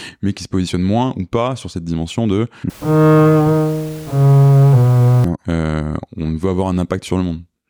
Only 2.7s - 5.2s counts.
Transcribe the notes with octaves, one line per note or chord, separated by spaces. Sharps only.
D#3
C#3
B2